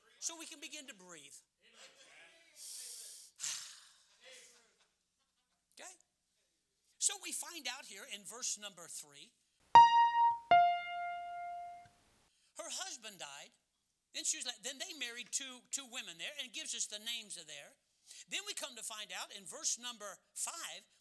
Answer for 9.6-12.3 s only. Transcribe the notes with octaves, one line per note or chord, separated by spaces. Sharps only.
A#5
F5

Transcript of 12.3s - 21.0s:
her husband died. Then she was like, then they married two, two women there, and gives us the names of there. Then we come to find out in verse number five